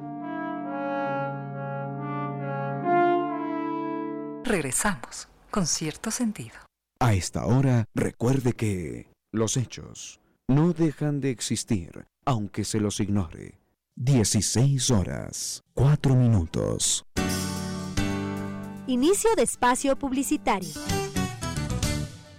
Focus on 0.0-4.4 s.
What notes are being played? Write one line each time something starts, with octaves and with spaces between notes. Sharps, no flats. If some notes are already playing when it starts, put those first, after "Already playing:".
Already playing: D3 G3 A#3
E4
C#4
C#3 G3 A#3
C#4
D4
C#4
D3 A3 F4
E4